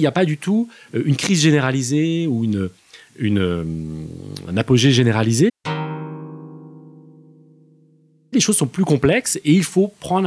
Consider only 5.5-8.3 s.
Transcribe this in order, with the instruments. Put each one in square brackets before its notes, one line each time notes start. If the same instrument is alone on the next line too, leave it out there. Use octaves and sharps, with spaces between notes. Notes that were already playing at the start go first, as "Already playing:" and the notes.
[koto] D#3 E3 F#3 C4 F#4 G4